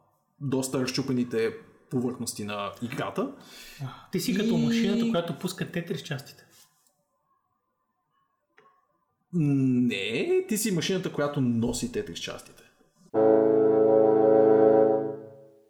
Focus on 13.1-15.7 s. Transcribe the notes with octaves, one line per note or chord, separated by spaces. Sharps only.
A2 C#3